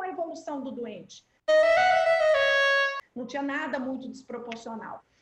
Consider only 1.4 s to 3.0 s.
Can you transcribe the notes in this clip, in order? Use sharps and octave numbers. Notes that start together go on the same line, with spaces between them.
D#5
E5
F#5
E5
E5
D#5
C#5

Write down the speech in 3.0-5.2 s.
Não tinha nada muito desproporcional.